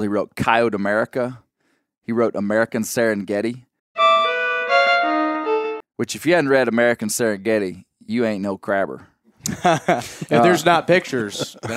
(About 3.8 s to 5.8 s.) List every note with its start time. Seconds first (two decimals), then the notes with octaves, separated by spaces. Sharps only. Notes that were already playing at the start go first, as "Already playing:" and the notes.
3.97 E5 D6
4.26 B4
4.69 C#5 F5
5.02 D#4
5.45 A4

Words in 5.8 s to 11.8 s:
which if you hadn't read American Serengeti, you ain't no crabber. If there's not pictures, then